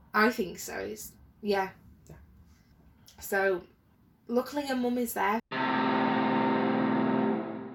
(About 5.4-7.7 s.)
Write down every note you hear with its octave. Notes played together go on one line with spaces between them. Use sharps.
A2 C3